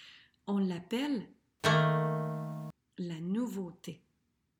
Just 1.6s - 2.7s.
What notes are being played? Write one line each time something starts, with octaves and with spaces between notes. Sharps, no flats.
D#3 A3 A#3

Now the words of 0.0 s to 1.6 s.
on l'appelle